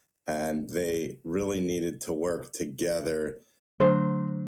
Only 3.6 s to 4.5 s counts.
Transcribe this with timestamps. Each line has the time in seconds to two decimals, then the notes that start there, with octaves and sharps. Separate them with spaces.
3.80 D3 F#3 A3 D4 C5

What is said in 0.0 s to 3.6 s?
and they really needed to work together